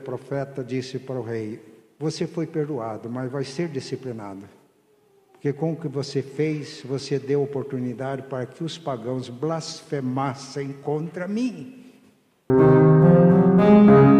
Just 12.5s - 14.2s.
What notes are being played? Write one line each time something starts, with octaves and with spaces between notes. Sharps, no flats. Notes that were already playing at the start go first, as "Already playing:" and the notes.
Already playing: C3
D#3
F3
F#3
G#3
C#3 G#3